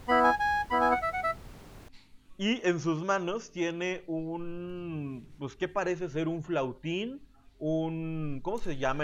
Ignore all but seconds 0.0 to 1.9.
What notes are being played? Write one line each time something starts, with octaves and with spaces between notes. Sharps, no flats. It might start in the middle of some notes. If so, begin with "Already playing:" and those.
B3 E4 B5
G#5
G#5
B3 E4 B5
G#5
F#5
E5
F#5
E5